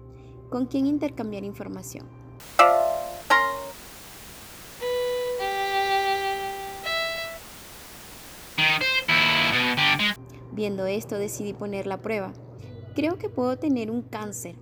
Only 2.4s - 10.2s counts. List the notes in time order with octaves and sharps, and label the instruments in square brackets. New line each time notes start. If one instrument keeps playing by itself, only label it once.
[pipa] F3 F4 D5 E5
C#4 A#4 A#5 C6
[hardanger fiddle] B4
G4
E5
[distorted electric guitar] D#3
C5
D#2 E4
B2
D3 G4
G#3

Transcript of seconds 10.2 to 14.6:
Viendo esto decidí poner la prueba. Creo que puedo tener un cáncer.